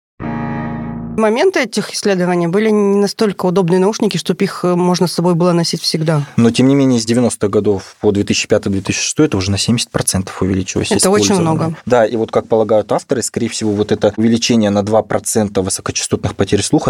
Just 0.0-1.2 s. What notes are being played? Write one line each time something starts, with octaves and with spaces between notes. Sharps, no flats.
A1 C#3 A#3 D#4